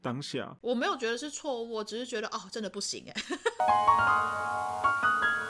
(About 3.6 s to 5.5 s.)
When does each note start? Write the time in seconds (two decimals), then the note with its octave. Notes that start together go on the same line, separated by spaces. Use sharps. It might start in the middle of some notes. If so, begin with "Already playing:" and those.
Already playing: D#5 F#5 A#5
3.68 G#5 C6
3.88 A#5 C#6
3.99 F6
4.07 C6 D#6
4.84 C#6 F6
5.03 D#6 F#6
5.22 F6 G#6